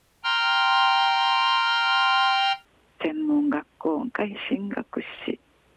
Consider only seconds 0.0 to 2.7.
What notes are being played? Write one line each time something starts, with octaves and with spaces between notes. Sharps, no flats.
G5 A#5 C6 F6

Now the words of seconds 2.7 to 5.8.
専門学校外進学し